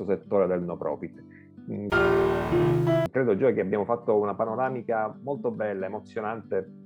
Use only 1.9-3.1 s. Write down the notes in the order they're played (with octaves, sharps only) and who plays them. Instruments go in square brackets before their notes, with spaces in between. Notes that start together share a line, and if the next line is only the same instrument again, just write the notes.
[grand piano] D#1 A#1 F6 [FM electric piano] G4 D5 F#5
[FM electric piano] C3 D#3 F4
[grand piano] E4